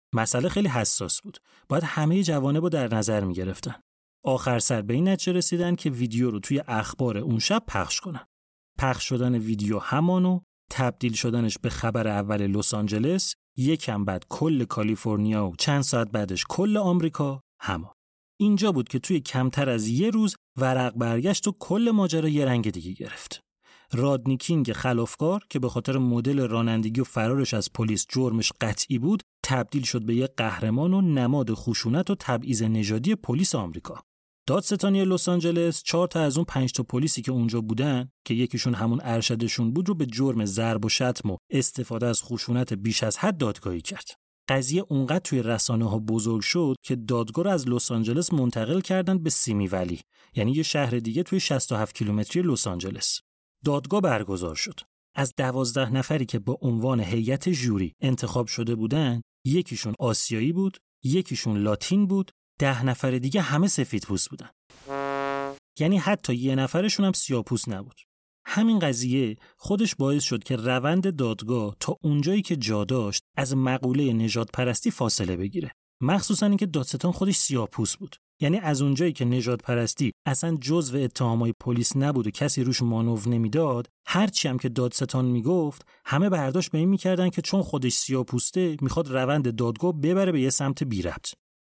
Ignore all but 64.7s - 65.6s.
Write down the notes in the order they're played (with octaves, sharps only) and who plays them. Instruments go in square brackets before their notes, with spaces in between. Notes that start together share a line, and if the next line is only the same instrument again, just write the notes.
[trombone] C#3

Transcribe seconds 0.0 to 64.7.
مسئله خیلی حساس بود. باید همه جوانه با در نظر می گرفتن. آخر سر به این نتیجه رسیدن که ویدیو رو توی اخبار اون شب پخش کنن. پخش شدن ویدیو همانو تبدیل شدنش به خبر اول لس آنجلس یکم بعد کل کالیفرنیا و چند ساعت بعدش کل آمریکا همان. اینجا بود که توی کمتر از یه روز ورق برگشت و کل ماجرا یه رنگ دیگه گرفت. رادنی کینگ خلافکار که به خاطر مدل رانندگی و فرارش از پلیس جرمش قطعی بود تبدیل شد به یک قهرمان و نماد خشونت و تبعیض نژادی پلیس آمریکا. دادستانی لس آنجلس چهار تا از اون پنج تا پلیسی که اونجا بودن که یکیشون همون ارشدشون بود رو به جرم ضرب و شتم و استفاده از خشونت بیش از حد دادگاهی کرد. قضیه اونقدر توی رسانه ها بزرگ شد که دادگاه رو از لس آنجلس منتقل کردن به سیمی ولی یعنی یه شهر دیگه توی 67 کیلومتری لس آنجلس. دادگاه برگزار شد. از دوازده نفری که با عنوان هیئت جوری انتخاب شده بودند یکیشون آسیایی بود یکیشون لاتین بود ده نفر دیگه همه سفید پوست بودن.